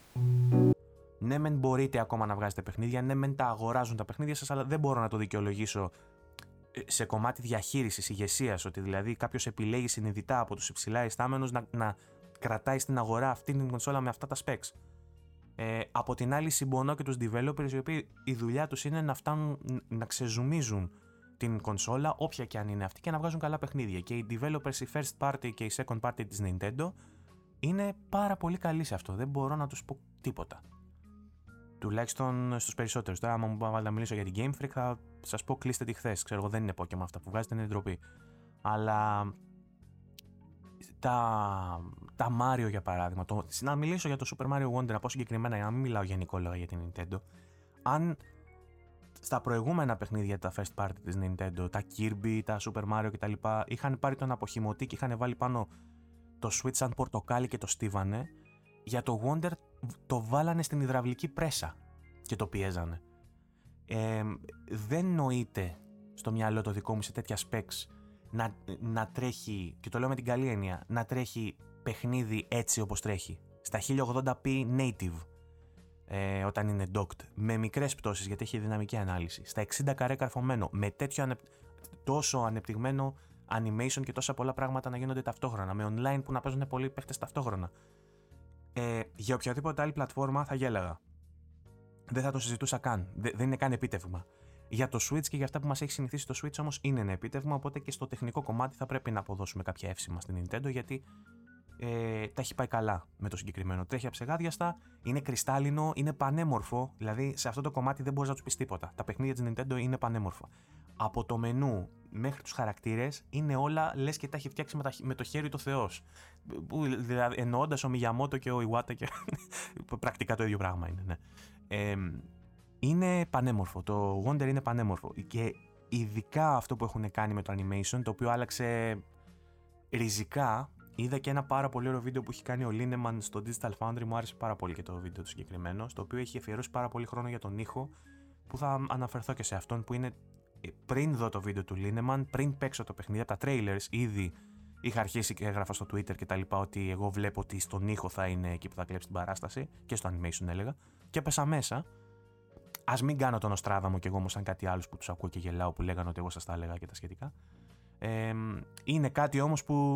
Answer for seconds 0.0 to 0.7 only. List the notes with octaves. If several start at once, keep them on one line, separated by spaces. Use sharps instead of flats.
B2
F#3 B3 D4 F#4